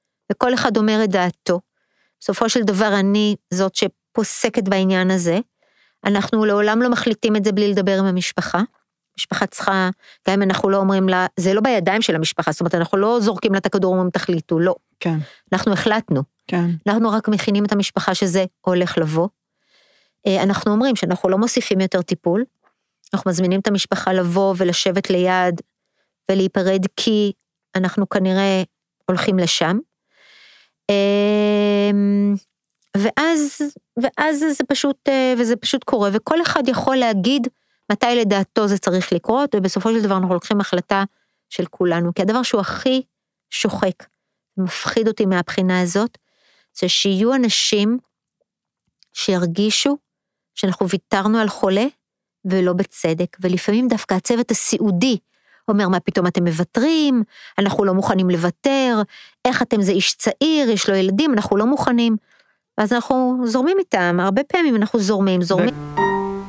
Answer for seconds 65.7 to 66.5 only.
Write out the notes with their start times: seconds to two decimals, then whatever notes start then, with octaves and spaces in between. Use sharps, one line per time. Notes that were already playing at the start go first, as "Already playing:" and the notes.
Already playing: D3
65.97 G3 A#5